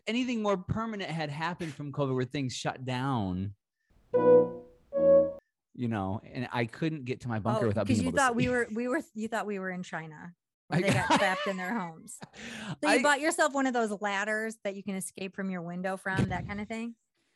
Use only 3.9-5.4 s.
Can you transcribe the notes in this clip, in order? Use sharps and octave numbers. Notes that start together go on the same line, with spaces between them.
A#2 F3 B3 D#4 B4
F2 F3 A#3 D#4 C#5